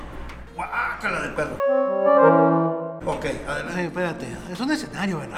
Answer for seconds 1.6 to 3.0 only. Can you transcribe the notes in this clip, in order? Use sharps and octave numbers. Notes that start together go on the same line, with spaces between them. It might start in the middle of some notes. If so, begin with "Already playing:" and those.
Already playing: C#5
C4
G3
C#4 D5
C5
E3 A#4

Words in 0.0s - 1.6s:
Guácala de perro.